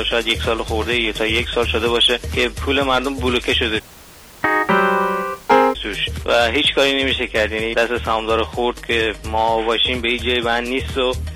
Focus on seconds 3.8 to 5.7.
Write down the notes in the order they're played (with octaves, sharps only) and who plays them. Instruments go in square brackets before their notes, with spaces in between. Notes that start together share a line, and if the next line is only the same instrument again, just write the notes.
[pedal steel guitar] D#4 F#4 G#4
[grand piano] F#3 G3 [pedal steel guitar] G4 B4 C5
[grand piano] C4 G#4 A#4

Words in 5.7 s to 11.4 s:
توش. و هیچ کاری نمیشه کرد. یعنی دست سهامدار خورد که ما باشیم به جای بند نیست و